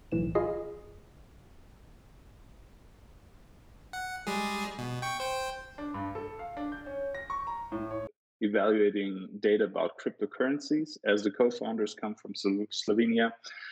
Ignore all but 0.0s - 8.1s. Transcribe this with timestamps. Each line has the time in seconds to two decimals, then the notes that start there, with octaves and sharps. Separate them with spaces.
0.12 B1 A2 E3 E7
0.35 F4 G#4 D#5 B5 C7
3.93 F#5
4.27 G3 G#3 G#4
4.79 B2
5.02 G5 C#6
5.20 C5 G5
5.78 D4
5.94 G2
6.15 A4
6.39 F5
6.57 D4
6.72 G6
6.86 C#4
7.15 A#6
7.30 C#6
7.47 A#5
7.72 A2
7.91 C#5